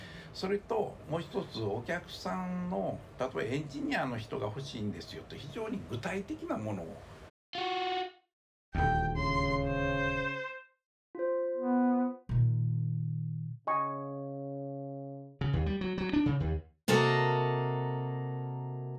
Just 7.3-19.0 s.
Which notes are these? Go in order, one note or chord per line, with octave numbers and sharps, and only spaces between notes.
F4 F#4
D#1 D2 G5
C#3 C6
C5
F4 C5
B3
A#2 D#3
C#3 D#5 G#5 C#6
C#3
D#2
G3
F#3
F#3
D4
C#3
D#2
C3 A#3 F#4 A4 A#4 D#5